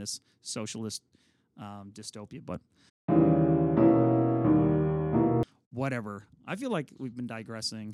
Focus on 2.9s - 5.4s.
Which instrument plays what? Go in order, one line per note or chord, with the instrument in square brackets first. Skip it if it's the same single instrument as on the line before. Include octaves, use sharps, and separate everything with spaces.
[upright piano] D#2 C#3 E3 G3
B2 A#3 C#4 E4
D#2 D#3 G3
B2 A#3 E4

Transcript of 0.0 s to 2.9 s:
this socialist um, dystopia, but